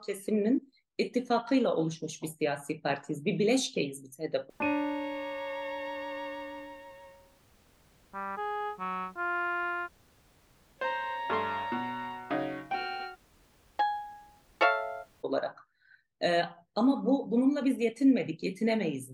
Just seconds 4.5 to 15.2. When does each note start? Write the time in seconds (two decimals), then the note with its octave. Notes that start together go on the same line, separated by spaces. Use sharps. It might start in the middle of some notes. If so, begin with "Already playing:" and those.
4.60 D4 C#5 A#5 D#7
8.14 G3
8.37 G#4
8.80 F#3
9.17 F4
10.81 C5 C#5 A#5
11.30 G2 A3 C6
11.72 B2
12.30 C#3 F#3 D#4
12.71 F#4 G5 F6
13.79 G#5
14.61 A4 C#5 E5 F5